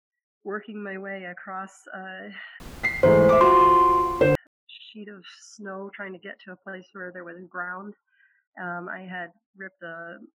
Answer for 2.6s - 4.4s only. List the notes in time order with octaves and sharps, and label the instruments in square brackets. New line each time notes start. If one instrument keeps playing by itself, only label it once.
[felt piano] B6 C7
[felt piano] G#2 E3 A3 [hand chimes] C5
[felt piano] E5 D6
[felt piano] F4 F#4 [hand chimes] C6
[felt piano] D3 C5